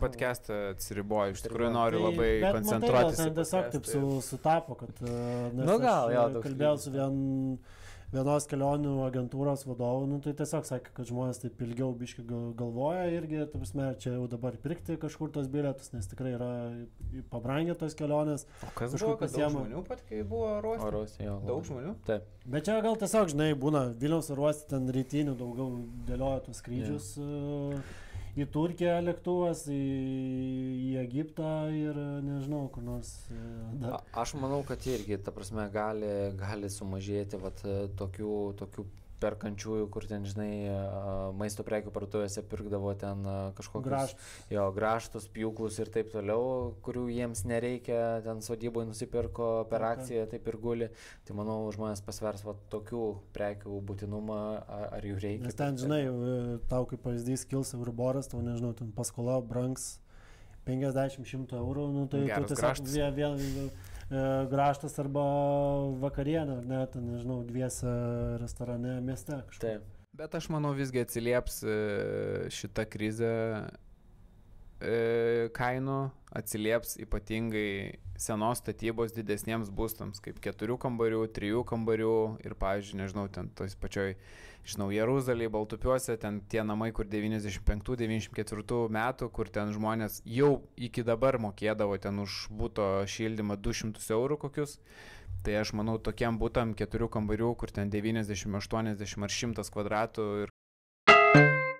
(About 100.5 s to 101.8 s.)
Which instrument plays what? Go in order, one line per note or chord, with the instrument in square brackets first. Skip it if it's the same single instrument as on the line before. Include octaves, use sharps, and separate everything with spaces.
[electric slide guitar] G#4 E5 F5
[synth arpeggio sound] D3 C7 [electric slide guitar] C5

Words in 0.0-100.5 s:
podcastą atsiriboju, iš Tai tikrųjų noriu Tai- labai bet koncentruotis. Į ten tiesiog taip su, sutapo, kad... nes Nu, gal, jo, e, Kalbėjau su vien, vienos kelionių agentūros vadovu, nu, tai tiesiog sakė, kad žmonės taip ilgiau biški gal- galvoja irgi, ta prasme, čia jau dabar pirkti kažkur tos bilietus, nes tikrai yra pabrangę tos kelionės. O kas buvo, daug pasiema- žmonių pat, kai buvo ruoštas? Daug žmonių? Taip. Bet čia gal tiesiog, žinai, būna Vilniaus aruosti ten rytinių daugiau dėlioja tus skrydžius. Yeah. Į Turkiją lėktuvas, į, į Egiptą ir e, nežinau, kur nors e, dar. Aš manau, kad irgi, ta prasme, gali, gali sumažėti vat, e, tokių, tokių perkančiųjų, kur ten, žinai, a, maisto prekių parduotuvėse pirkdavo ten a, kažkokius Gražtus. jo, graštus, pjūklus ir taip toliau, kurių jiems nereikia, ten sodyboje nusipirko per Ok. akciją, taip ir guli. Tai manau, žmonės pasvers va, tokių prekių būtinumą, ar jų reikia. Nes ten, žinai, e, tau kaip pavyzdys kils Euriboras, tau nežinau, ten paskola brangs 50-100 eurų, nu, tai tu Geras tiesiog grąžtas. vien, vien, e, graštas arba vakarienė, ar ne, ten, nežinau, dviese restorane mieste kažkur. Taip. Bet aš manau visgi atsilieps e, šita krizė e, kainų, atsilieps ypatingai senos statybos didesniems būstams, kaip keturių kambarių, trijų kambarių ir, pavyzdžiui, nežinau, ten tos pačioj, žinau, Jeruzalėje, Baltupiuose, ten tie namai, kur 95-94 metų, kur ten žmonės jau iki dabar mokėdavo ten už būto šildymą 200 eurų kokius. Tai aš manau, tokiam būtam keturių kambarių, kur ten 90, 80 ar 100 kvadratų ir